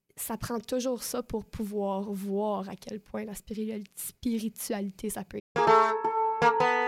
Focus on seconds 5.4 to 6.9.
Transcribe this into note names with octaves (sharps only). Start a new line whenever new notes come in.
A#3 G#4
A3 A4
A4
A#3
B3